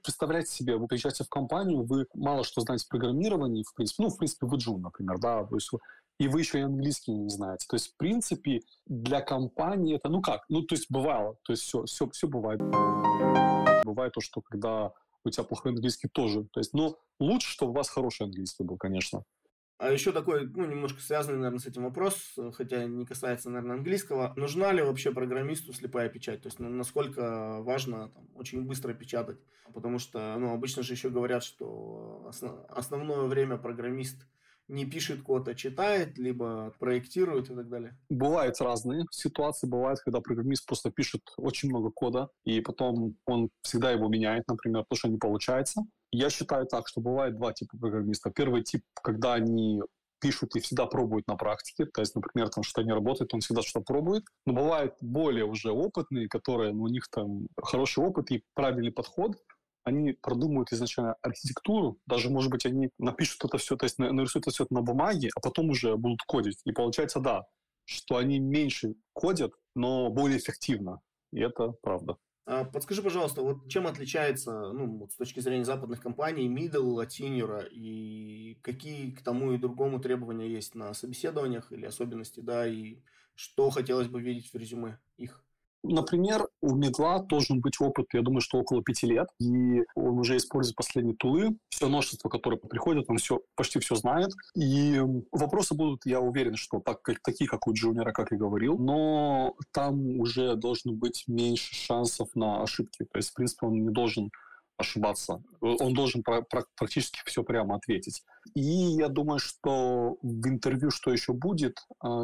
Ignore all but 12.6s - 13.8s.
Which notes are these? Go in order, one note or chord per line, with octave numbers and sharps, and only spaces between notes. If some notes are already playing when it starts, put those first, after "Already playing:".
Already playing: D#3 G3 C4
G#2 C6
A#5
D#3 G3 C4
G5
D#5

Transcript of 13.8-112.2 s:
Бывает то, что когда у тебя плохой английский тоже. То есть, но лучше, чтобы у вас хороший английский был, конечно. А еще такой, ну, немножко связанный, наверное, с этим вопрос, хотя не касается, наверное, английского. Нужна ли вообще программисту слепая печать? То есть, насколько важно там, очень быстро печатать? Потому что, ну, обычно же еще говорят, что основ, основное время программист не пишет код, а читает, либо проектирует и так далее? Бывают разные ситуации. Бывает, когда программист просто пишет очень много кода, и потом он всегда его меняет, например, потому что не получается. Я считаю так, что бывает два типа программистов. Первый тип, когда они пишут и всегда пробуют на практике. То есть, например, там что-то не работает, он всегда что-то пробует. Но бывают более уже опытные, которые, ну, у них там хороший опыт и правильный подход. Они продумают изначально архитектуру, даже, может быть, они напишут это все, то есть нарисуют это все на бумаге, а потом уже будут кодить. И получается, да, что они меньше кодят, но более эффективно. И это правда. А подскажи, пожалуйста, вот чем отличается, ну, вот с точки зрения западных компаний, middle от senior, и какие к тому и другому требования есть на собеседованиях или особенности, да, и что хотелось бы видеть в резюме их? Например, у медла должен быть опыт, я думаю, что около пяти лет, и он уже использует последние тулы. Все множество, которые приходят, он все, почти все знает. И вопросы будут, я уверен, что так, как, такие, как у джуниора, как я говорил, но там уже должно быть меньше шансов на ошибки. То есть, в принципе, он не должен ошибаться. Он должен про- про- практически все прямо ответить. И я думаю, что в интервью, что еще будет, а,